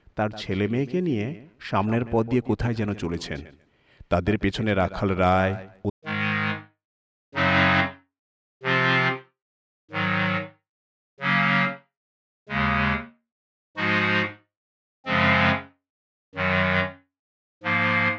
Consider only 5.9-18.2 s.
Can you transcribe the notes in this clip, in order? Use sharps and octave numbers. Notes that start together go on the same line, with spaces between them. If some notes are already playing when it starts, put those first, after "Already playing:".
G#2 D#3 G#3
F#2 C#3 F#3 C4 D#4
C3 F3 C4 F4
G#2 D#3 F#3
C#3 F#3 A#3 C#4
D#2 C#3 G#3
G#2 F3 G#3 D#4 F#4
F#2 C#3 F3 G#3 C4
F#2 D#3 F#3
G#2 F3 A#3